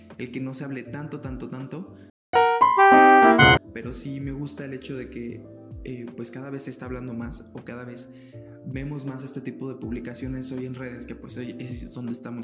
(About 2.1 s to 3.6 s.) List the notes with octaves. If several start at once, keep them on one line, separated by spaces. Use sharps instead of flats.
A#4 F#5
B5 C6
G4
C4 D#4
A#3 E4
E1 C#2 F#5 C6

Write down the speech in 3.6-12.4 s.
pero sí me gusta el hecho de que eh, pues cada vez se está hablando más o cada vez vemos más este tipo de publicaciones hoy en redes que pues hoy es donde estamos